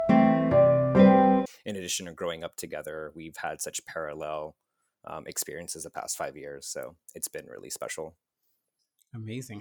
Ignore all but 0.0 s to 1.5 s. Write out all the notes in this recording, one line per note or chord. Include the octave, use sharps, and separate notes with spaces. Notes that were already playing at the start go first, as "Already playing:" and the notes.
Already playing: E5
E3 A3 C4
C3 D5
G3 C4 G4 B4 C5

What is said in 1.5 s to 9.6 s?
in addition to growing up together we've had such parallel um, experiences the past five years. So it's been really special. Amazing.